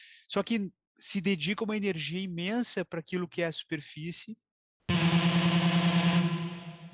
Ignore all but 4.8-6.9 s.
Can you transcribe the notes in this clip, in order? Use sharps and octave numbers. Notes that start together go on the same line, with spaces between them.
E3 F3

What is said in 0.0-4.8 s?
só que se dedica uma energia imensa para aquilo que é a superfície